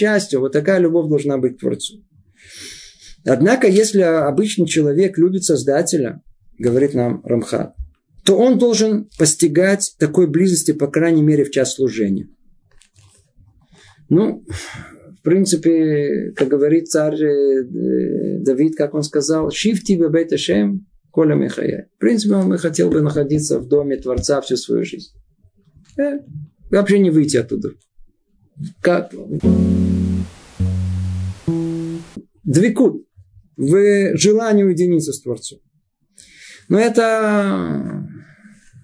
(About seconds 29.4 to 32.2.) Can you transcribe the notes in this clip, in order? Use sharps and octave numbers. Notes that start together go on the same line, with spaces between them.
F2 F#3 A3 C4
F#2
E3